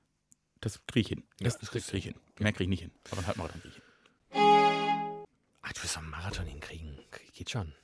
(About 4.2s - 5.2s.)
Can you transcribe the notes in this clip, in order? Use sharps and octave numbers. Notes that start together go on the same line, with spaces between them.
E3 G#3 C#4 G#4